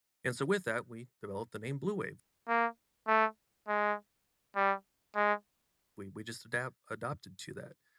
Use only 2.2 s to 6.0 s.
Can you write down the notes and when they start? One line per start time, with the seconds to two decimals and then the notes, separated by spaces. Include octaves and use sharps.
2.48 A#3
3.07 A3
3.68 G#3
4.56 G3
5.15 G#3